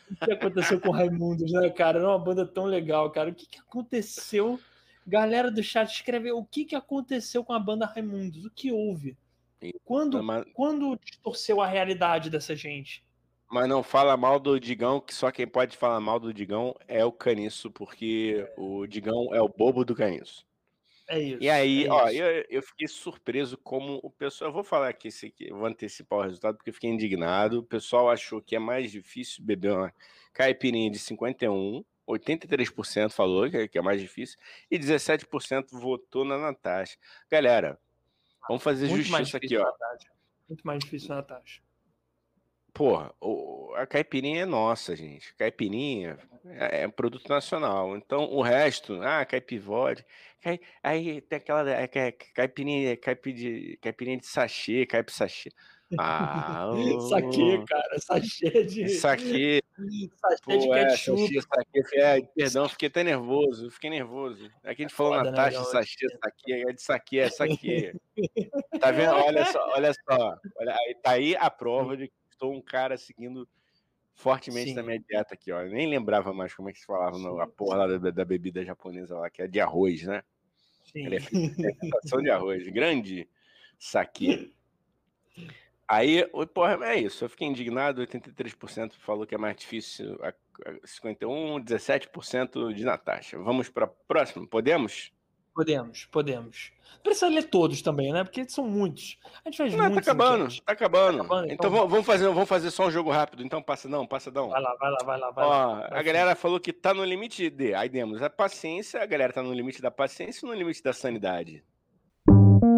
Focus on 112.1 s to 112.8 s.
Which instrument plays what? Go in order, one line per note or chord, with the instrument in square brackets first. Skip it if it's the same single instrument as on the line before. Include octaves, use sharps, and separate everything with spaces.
[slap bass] G#2 G3 D4
A#3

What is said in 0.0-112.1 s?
O que aconteceu com o Raimundos, né, cara? Era uma banda tão legal, cara. O que, que aconteceu? Galera do chat escreveu o que, que aconteceu com a banda Raimundos? O que houve? Quando, Mas... quando distorceu a realidade dessa gente? Mas não fala mal do Digão, que só quem pode falar mal do Digão é o Caniço, porque o Digão é o bobo do Caniço. É isso. E aí, é ó, eu, eu fiquei surpreso como o pessoal. Eu vou falar aqui, esse aqui, vou antecipar o resultado, porque eu fiquei indignado. O pessoal achou que é mais difícil beber uma caipirinha de 51, 83% falou que é mais difícil, e 17% votou na Natasha. Galera, vamos fazer Muito justiça aqui, ó. Muito mais difícil na Natasha. Porra, a caipirinha é nossa, gente. Caipirinha é, é produto nacional. Então, o resto, ah, caipivode. Cai, aí tem aquela é, é, caipirinha, caipi de, caipirinha de sachê, caipi sachê. Ah, oh, saque, cara, sachê de. Saque. Sachê Pô, de ketchup. É, sachê, é, perdão, fiquei até nervoso, fiquei nervoso. Aqui a gente falou Foda, Natasha, né, sachê, saque, é de saque, é saque. tá vendo? Olha só, olha só. Olha, tá aí a prova de que estou um cara seguindo fortemente Sim. na minha dieta aqui, ó. Eu nem lembrava mais como é que se falava Sim. a porra da, da, bebida japonesa lá, que é de arroz, né? Sim. É fermentação de arroz. Grande saque. Aí, porra, é isso. Eu fiquei indignado. 83% falou que é mais difícil. 51%, 17% de Natasha. Vamos para próximo. Podemos? Podemos, podemos. Precisa ler todos também, né? Porque são muitos. A gente faz não, tá acabando, tá acabando, tá acabando. Então, então vamos fazer, vamos fazer só um jogo rápido. Então passa não, passa não. Vai lá, vai lá, vai lá. Vai Ó, lá. a galera falou que tá no limite de. Aí demos a paciência, a galera tá no limite da paciência e no limite da sanidade.